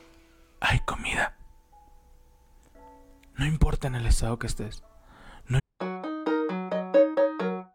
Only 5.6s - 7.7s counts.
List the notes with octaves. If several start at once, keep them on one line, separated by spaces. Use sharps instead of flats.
F#3 F#4
D#4
D#4 A#4
F#3
F#3 D#5
D#4 C#5
D#4 C#5
F#3 A#4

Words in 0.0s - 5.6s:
hay comida. No importa en el estado que estés. No